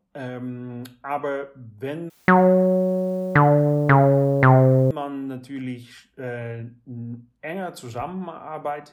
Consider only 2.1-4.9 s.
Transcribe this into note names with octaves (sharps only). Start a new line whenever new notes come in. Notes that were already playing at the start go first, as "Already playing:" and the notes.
F#3
D3
C#3
C3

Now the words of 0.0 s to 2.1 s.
Ähm, aber wenn